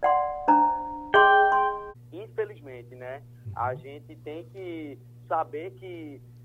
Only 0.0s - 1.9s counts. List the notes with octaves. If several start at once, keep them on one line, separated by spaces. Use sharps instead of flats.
D5 F#5 C6
D4 C5 A#5
G#4 D#5 G5 C6
C6